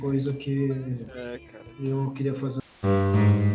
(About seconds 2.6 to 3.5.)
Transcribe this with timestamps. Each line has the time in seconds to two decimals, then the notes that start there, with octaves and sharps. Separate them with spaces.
2.84 G2
3.13 G#2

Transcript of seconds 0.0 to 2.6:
coisa que É, eu queria fazer